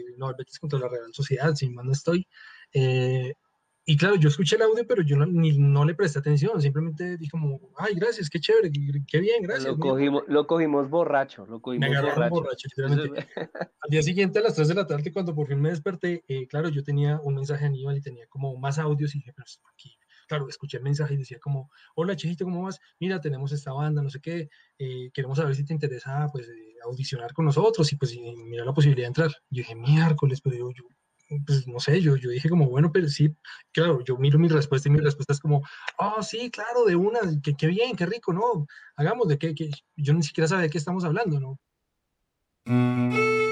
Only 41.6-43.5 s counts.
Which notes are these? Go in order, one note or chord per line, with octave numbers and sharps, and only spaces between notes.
B2
A4